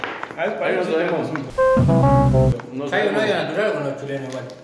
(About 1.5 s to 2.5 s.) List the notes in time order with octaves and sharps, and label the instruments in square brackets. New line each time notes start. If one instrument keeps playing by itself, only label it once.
[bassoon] C5
[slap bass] F2 B2 A#3
[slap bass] C3 F#3 G#3 [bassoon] E3
[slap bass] C2 B2 D3 [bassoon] C#4
[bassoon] C3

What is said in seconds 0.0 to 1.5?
A ver, para Ahí no sabemos,